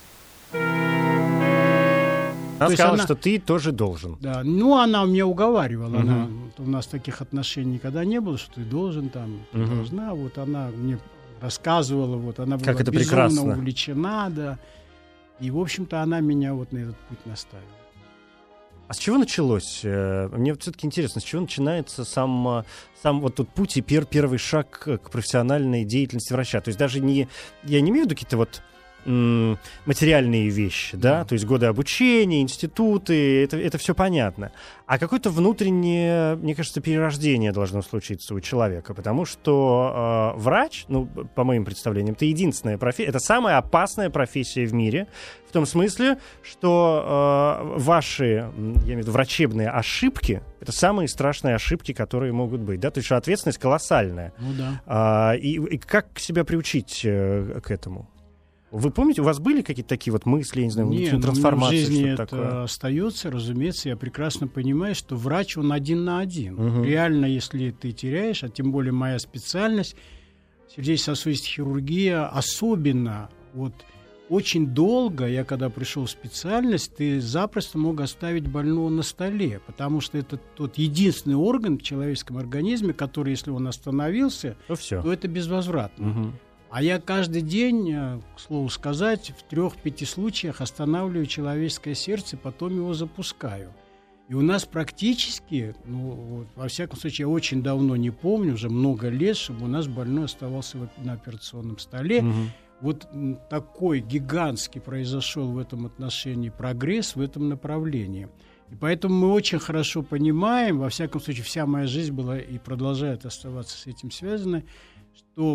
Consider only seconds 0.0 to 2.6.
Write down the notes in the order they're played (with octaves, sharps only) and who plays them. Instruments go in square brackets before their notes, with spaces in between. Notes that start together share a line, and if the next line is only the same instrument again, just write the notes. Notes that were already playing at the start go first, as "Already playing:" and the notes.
[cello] C3 E3 [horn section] A#4
[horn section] D#4 C#5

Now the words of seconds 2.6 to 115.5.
она то сказала, есть она, что ты тоже должен. Да, ну она меня уговаривала. Угу. Она, у нас таких отношений никогда не было, что ты должен там, ты угу. должна. Вот она мне рассказывала, вот она была как это безумно прекрасно. увлечена, да. И, в общем-то, она меня вот на этот путь наставила. А с чего началось? Э, мне все-таки интересно, с чего начинается сам, э, сам вот тот путь и пер, первый шаг к профессиональной деятельности врача? То есть даже не, я не имею в виду какие-то вот материальные вещи, да, то есть годы обучения, институты, это, это все понятно. А какое-то внутреннее, мне кажется, перерождение должно случиться у человека, потому что э, врач, ну, по моим представлениям, это единственная профессия, это самая опасная профессия в мире, в том смысле, что э, ваши, я имею в виду, врачебные ошибки, это самые страшные ошибки, которые могут быть, да, то есть ответственность колоссальная. Ну да. А, и, и как себя приучить э, к этому? Вы помните, у вас были какие-то такие вот мысли, я не знаю, Нет, трансформации? в жизни это такое? остается, разумеется, я прекрасно понимаю, что врач, он один на один. Угу. Реально, если ты теряешь, а тем более моя специальность, сердечно-сосудистая хирургия, особенно вот очень долго, я когда пришел в специальность, ты запросто мог оставить больного на столе, потому что это тот единственный орган в человеческом организме, который, если он остановился, то, все. то это безвозвратно. Угу. А я каждый день, э, к слову сказать, в трех-пяти случаях останавливаю человеческое сердце, потом его запускаю. И у нас практически, ну, во всяком случае, я очень давно не помню, уже много лет, чтобы у нас больной оставался на операционном столе. Угу. Вот такой гигантский произошел в этом отношении прогресс в этом направлении. И поэтому мы очень хорошо понимаем, во всяком случае, вся моя жизнь была и продолжает оставаться с этим связана, что